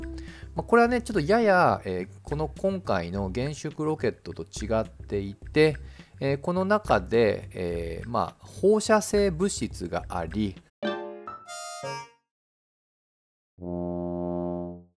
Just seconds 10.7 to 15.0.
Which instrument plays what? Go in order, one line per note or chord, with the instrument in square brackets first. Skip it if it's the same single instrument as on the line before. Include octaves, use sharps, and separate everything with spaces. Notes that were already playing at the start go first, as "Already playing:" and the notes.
[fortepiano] G#3 F4 D6 [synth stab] D5 G5 A5
[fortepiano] E6
[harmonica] D#5 F5
[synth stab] C#3 [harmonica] A#3
[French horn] F2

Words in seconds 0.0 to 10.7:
まあ、これはねちょっとやや、えー、この今回の原子力ロケットと違っていて、えー、この中で、えー、まあ、放射性物質があり